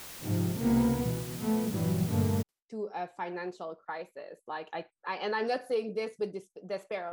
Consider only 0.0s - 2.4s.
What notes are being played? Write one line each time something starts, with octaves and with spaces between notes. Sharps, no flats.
G#2 C3 F3
C#2 C3 A#3 B3
B2 E3
F3 A3 B3
G2 A#2 E3 F#3 G3
G2 D3 A3 A#3